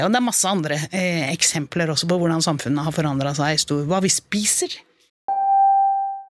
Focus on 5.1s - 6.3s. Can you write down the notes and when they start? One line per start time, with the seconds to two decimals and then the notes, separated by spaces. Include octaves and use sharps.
5.28 G5